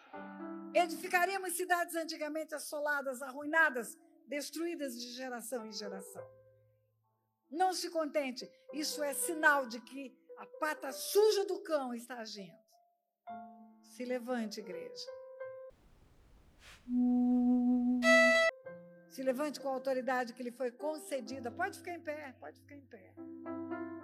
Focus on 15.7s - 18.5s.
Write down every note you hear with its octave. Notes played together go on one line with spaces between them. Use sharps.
B3
E5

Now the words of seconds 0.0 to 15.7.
Edificaríamos cidades antigamente assoladas, arruinadas, destruídas de geração em geração. Não se contente. Isso é sinal de que a pata suja do cão está agindo. Se levante, igreja.